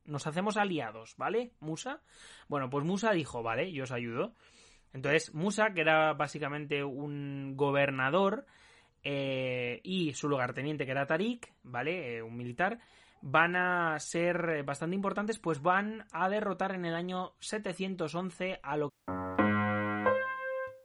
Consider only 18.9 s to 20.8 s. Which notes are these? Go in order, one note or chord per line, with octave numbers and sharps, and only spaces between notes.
F#2
G#2
C5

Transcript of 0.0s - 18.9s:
Nos hacemos aliados, ¿vale? Musa. Bueno, pues Musa dijo, vale, yo os ayudo. Entonces, Musa, que era básicamente un gobernador, eh, y su lugarteniente, que era Tarik, ¿vale? Eh, un militar, van a ser bastante importantes, pues van a derrotar en el año 711 a lo